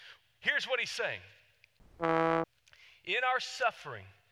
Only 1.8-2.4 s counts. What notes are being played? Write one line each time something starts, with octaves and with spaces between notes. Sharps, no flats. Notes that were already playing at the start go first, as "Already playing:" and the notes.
E3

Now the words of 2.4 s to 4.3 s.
In our suffering,